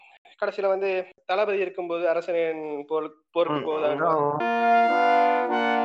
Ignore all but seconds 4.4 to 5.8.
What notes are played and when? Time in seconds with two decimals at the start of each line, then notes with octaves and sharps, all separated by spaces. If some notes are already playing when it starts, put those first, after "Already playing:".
Already playing: A#3 F4
4.59 F5
4.88 B3 D4 F4
5.47 A#3 D4 F4 F#5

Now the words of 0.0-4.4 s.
கடைசியில வந்து தளபதி இருக்கும்போது அரசனின் போர் போருக்கு போவதாக